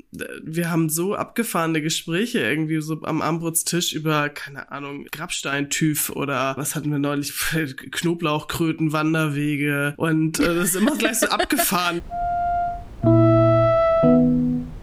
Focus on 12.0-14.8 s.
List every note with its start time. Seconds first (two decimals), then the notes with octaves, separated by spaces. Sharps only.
12.12 F5
13.03 A#2 E4 E5
14.03 D#3 B3